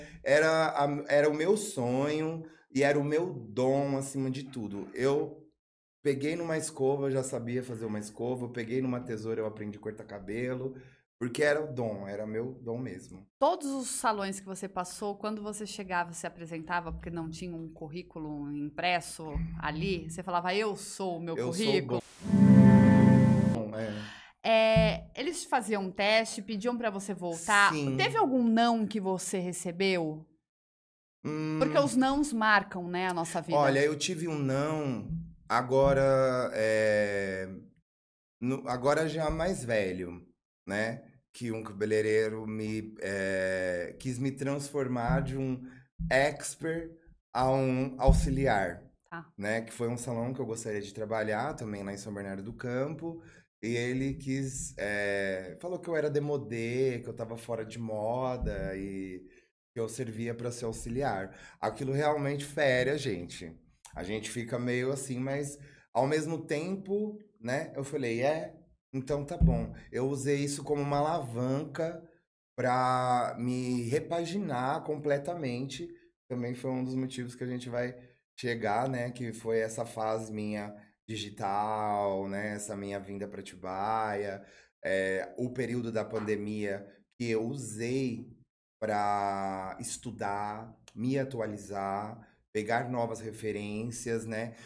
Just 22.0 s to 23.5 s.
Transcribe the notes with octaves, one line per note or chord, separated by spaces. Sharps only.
E2 G#2 C3 G3 A3